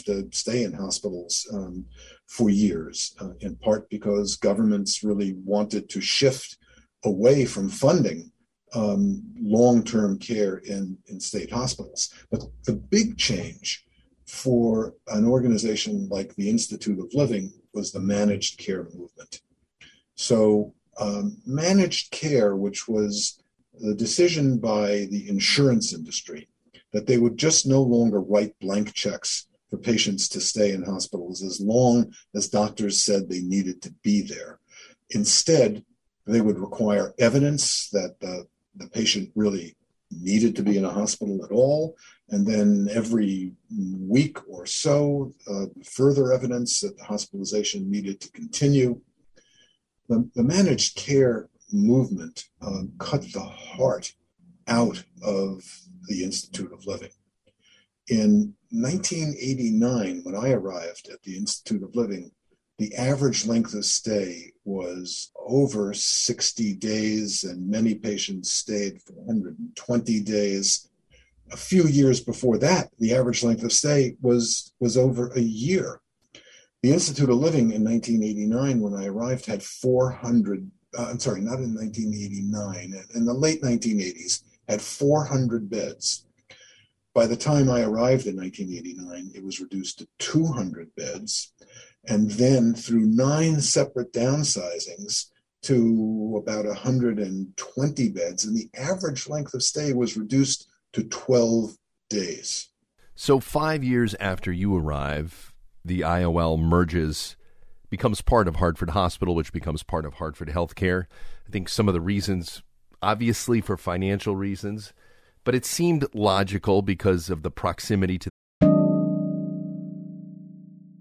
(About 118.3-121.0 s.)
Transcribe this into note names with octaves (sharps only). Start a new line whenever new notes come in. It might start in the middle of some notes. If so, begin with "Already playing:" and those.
D#3 F#3 G#3 C4 D4 D#5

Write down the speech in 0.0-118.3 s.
to stay in hospitals um, for years, uh, in part because governments really wanted to shift away from funding um, long term care in, in state hospitals. But the big change for an organization like the Institute of Living was the managed care movement. So, um, managed care, which was the decision by the insurance industry that they would just no longer write blank checks for patients to stay in hospitals as long as doctors said they needed to be there. Instead, they would require evidence that the, the patient really needed to be in a hospital at all. And then every week or so, uh, further evidence that the hospitalization needed to continue. The, the managed care movement uh, cut the heart out of the Institute of Living. In 1989, when I arrived at the Institute of Living, the average length of stay was over 60 days, and many patients stayed for 120 days. A few years before that, the average length of stay was, was over a year. The Institute of Living in 1989, when I arrived, had 400, uh, I'm sorry, not in 1989, in the late 1980s, had 400 beds. By the time I arrived in 1989, it was reduced to 200 beds. And then through nine separate downsizings to about 120 beds. And the average length of stay was reduced to 12 days. So, five years after you arrive, the IOL merges, becomes part of Hartford Hospital, which becomes part of Hartford Healthcare. I think some of the reasons obviously for financial reasons, but it seemed logical because of the proximity to